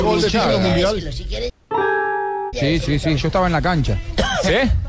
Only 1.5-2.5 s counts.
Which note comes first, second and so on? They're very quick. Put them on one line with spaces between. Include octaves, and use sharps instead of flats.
A4 A#5 G4 G#5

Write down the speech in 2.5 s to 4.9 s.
ya Sí, sí, sí, yo estaba en la cancha. ¿Sí?